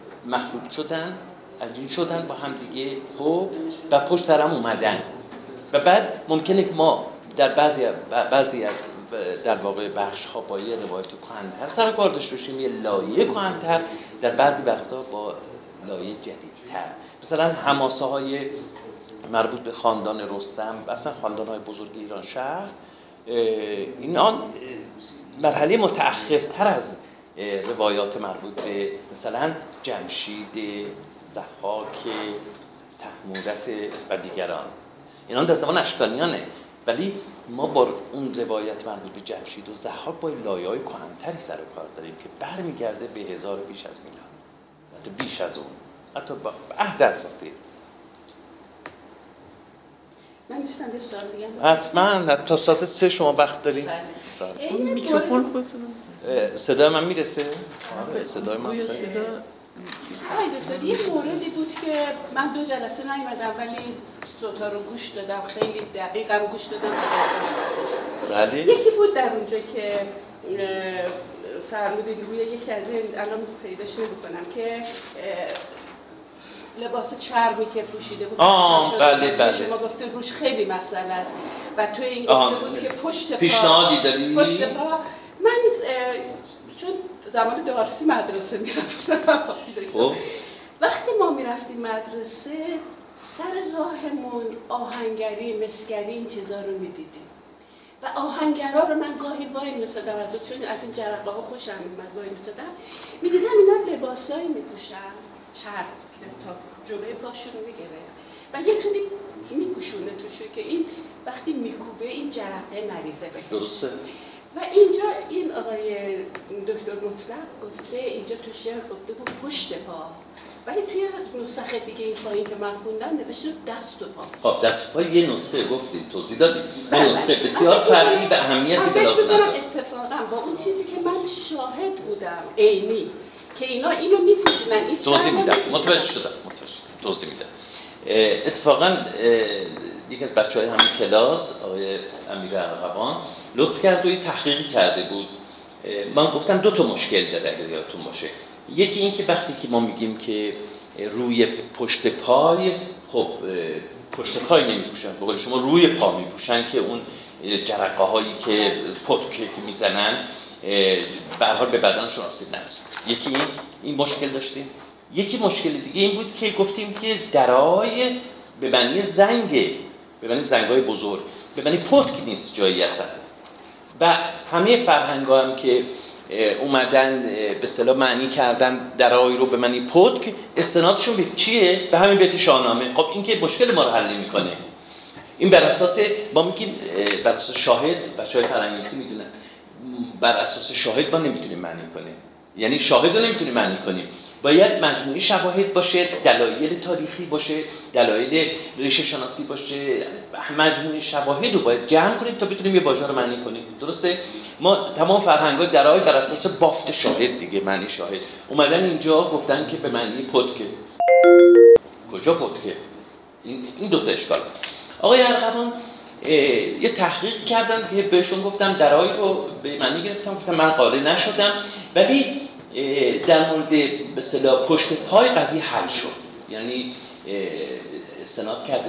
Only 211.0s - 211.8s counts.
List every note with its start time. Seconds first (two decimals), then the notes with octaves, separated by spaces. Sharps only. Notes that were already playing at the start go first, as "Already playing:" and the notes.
Already playing: F5
211.08 C5
211.24 F4
211.39 F4
211.55 A#4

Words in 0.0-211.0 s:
مخلوط شدن عجین شدن با همدیگه خب و پشت سرم اومدن. و بعد ممکنه که ما در بعضی بعضی از در واقع بخش ها با یه روایت کهن‌تر سر کار داشته باشیم یه لایه کهن‌تر در بعضی وقتا با لایه جدیدتر. مثلا هماسه های مربوط به خاندان رستم و اصلا خاندان های بزرگ ایران شهر اینا مرحله متأخرتر از روایات مربوط به مثلا جمشید زحاک تحمورت و دیگران. اینا در زمان اشکانیانه. ولی ما با اون روایت مربوط به جمشید و زحاک با لایه های کهنتری سر کار داریم که برمیگرده به هزار بیش از میلاد. حتی بیش از اون. حتی با عهد اساطیر من یه سوال بگم حتما. تا ساعت سه شما وقت داریم بله. این میکروفون خودتون صدای من می‌رسه؟ آره صدای من صدا آقای دکتر یه موردی بود که من دو جلسه نیومدم ولی صوتا رو گوش دادم خیلی دقیقم گوش دادم. بله. یکی بود در اونجا که فرمودید روی یکی از این الان پیداش نمی‌کنم که لباس چرمی که پوشیده بود آه، بله،. بله. شما گفته روش خیلی مسئله است و توی این. گفته بود که پشت پا پیشنهادی داری؟ پشت پا من چون زمان دارسی مدرسه می‌رفتم خب وقتی ما می‌رفتیم مدرسه سر راهمون آهنگری مسگری این چیزا رو می‌دیدیم و آهنگرا رو من گاهی وای میسادم از چون از این جرقه ها خوشم میمد وای میسادم. می‌دیدم اینا لباسایی میپوشن که تا جلوی پاشون می‌گیره و یه تونی میپوشونه توشو که این وقتی میکوبه این جرقه نریزه بهش. درسته. و اینجا این آقای دکتر مطلق گفته اینجا تو شعر گفته بود پشت پا. ولی توی نسخه دیگه این پایین که من خوندم نوشته دست و پا. خب دست پای یه نسخه گفتید توضیح دادید بله. این نسخه بسیار فرعی و اهمیتی به لازم نداره. اتفاقا با اون چیزی که من شاهد بودم عینی که اینا اینو میپوشونن این توضیح میدم. متوجه شدم متوجه شدم. توضیح میدم. اتفاقا یکی از بچه های همین کلاس آقای امیر ارغوان لطف کرد و یه تحقیقی کرده بود. من گفتم دو تا مشکل داره اگر یادتون باشه. یکی این که وقتی که ما میگیم که روی پشت پای خب پشت پای نمیپوشن. به قول شما روی پا میپوشن که اون جرقه هایی که پتک که می‌زنن به به بدنشون آسیب نرسه یکی این این مشکل داشتیم. یکی مشکل دیگه این بود که گفتیم که درای به معنی زنگه به معنی زنگای بزرگ به معنی پتک نیست جایی اصلا. و همه فرهنگ هم که اومدن به صلاح معنی کردن درای رو به معنی پتک استنادشون به چیه؟ به همین بیت شاهنامه. خب این که مشکل ما رو حل نمی‌کنه. این بر اساس ما میگیم بر اساس شاهد بچه های فرهنگنویسی می‌دونن. بر اساس شاهد ما نمی‌تونیم معنی کنیم. یعنی شاهد رو نمی‌تونیم معنی کنیم. باید مجموعه شواهد باشه دلایل تاریخی باشه دلایل ریشه شناسی باشه مجموعه شواهد رو باید جمع کنیم تا بتونیم یه واژه رو معنی کنیم. درسته؟ ما تمام فرهنگ ها درای بر اساس بافت شاهد دیگه معنی شاهد. اومدن اینجا گفتن که به معنی پتکه.